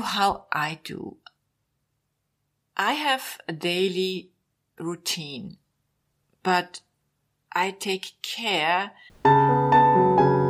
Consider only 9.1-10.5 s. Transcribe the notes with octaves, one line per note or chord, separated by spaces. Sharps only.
C#3 A5
B3
B3 A5
F#3
C#3 G#5